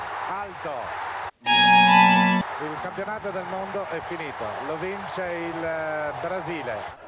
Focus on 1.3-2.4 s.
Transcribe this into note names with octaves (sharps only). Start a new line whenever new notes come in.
B2 F#3 A#3 G#5 A#5
A5 B5